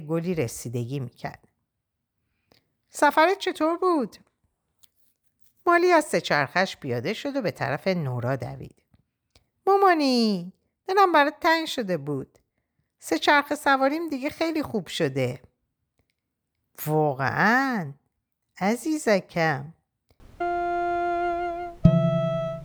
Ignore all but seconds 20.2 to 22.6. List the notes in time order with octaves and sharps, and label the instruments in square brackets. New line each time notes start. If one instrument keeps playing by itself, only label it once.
[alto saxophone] F4
[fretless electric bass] C#3 E3 F3 [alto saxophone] E5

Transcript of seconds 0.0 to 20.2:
گلی رسیدگی می‌کرد. سفرت چطور بود؟ مالی از سهچرخش پیاده شد و به طرف نورا دوید. مامانی دلم برات تنگ شده بود سه چرخ سواریم دیگه خیلی خوب شده واقعا عزیزکم